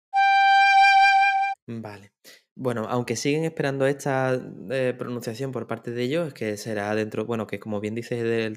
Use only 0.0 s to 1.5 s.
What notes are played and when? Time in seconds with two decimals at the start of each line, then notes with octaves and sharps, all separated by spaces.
0.14 G5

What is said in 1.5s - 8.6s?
Vale. Bueno, aunque siguen esperando esta eh, pronunciación por parte de ellos, que será dentro, bueno, que como bien dice del